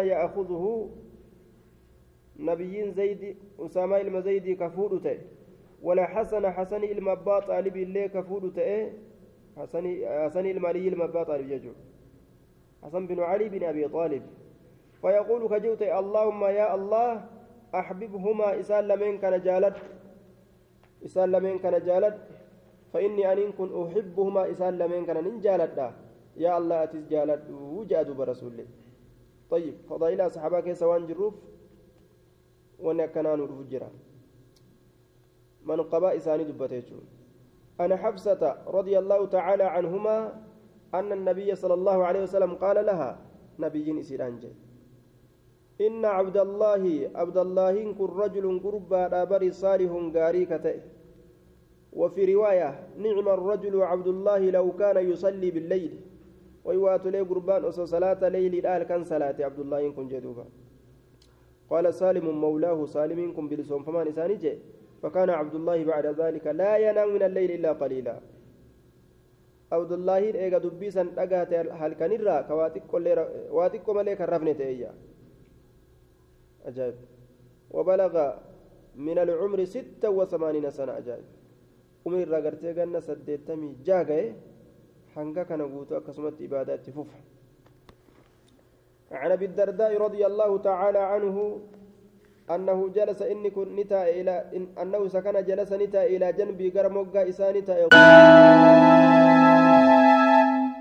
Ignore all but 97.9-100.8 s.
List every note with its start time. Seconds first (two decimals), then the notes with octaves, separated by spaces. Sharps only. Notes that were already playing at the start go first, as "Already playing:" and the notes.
97.91 E3 C4 D#4 E4 E5 G#5 A5 F#6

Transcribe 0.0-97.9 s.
يأخذه نبي زيد أسامة المزيد كفودته ولا حسن حسن المبا طالب الله كفودته حسن المالي المبا طالب يجو. حسن بن علي بن أبي طالب. فيقول كجوت اللهم يا الله أحببهما إسال لمن كان جالد إسال لمن كان جالد. فإني أن كن أحبهما إسال لمن كان نجالد يا الله أتس جالد وجاد برسول طيب فضائل أصحابك سوان جروف؟ ونكنان رفجرا من قبا إساني دبتيجون أنا حفصة رضي الله تعالى عنهما أن النبي صلى الله عليه وسلم قال لها نبي إسيرانجي إن عبد الله عبد الله كن رجل قربا دابري صالح غاري كتئ وفي رواية نعم الرجل عبد الله لو كان يصلي بالليل. ويوات لي قربان أصو صلاة ليل الآل كان صلاة عبد الله كن جدوبا. قال سالم مولاه سالم كن بلسون فمان إساني جي. فكان عبد الله بعد ذلك لا ينام من الليل إلا قليلا. عبد الله إيغا دبيسا أغات هل كان الرا كواتيكو ملي كرفني تأيّا أجاب وبلغ من العمر ستة وثمانين سنة أجاب umri irraa gartee ganna saddeettamii jaagaye hanga kana guutuu akkasumatti ibaadaa itti fufa. عن ابي الدرداء رضي الله تعالى عنه أنه جلس إني كن نتا إلى إن أنه سكن جلس نتا إلى جنبي قرموغا إسانتا